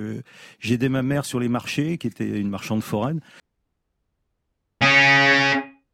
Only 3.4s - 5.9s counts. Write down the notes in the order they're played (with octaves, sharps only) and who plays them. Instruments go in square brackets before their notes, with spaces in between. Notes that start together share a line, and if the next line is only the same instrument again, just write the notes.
[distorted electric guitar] C#4 G#4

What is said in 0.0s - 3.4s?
J'aidais ma mère sur les marchés, qui était une marchande foraine.